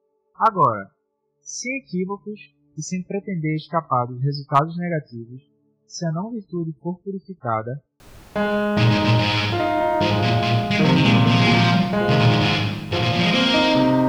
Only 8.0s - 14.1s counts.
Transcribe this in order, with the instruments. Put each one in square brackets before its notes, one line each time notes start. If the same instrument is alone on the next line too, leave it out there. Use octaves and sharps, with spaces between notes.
[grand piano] G#3
[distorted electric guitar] A#2 [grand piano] D#4
[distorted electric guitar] G#2
A#2
G#2
[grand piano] F4
D#4
D#4
[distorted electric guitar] G#2 [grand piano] F3
[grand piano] G#3
[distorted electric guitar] A#2 [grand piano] F3
[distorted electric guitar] A#2
G#3
[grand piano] D#3
[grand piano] C3 [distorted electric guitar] F3
[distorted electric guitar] D#3
[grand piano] A#2 [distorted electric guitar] G#3
[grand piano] A#2 [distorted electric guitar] F3
[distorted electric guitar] G#3
[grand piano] A#2
[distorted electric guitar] F3
[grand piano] G#3
F3
[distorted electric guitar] C3 [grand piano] D#3
[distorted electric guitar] A#2
A#2
G#2
[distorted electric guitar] G#2 [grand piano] F3
[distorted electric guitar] A#2
A#2
F3
G#3
[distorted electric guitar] A#3 [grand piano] C4
[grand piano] D#4
C3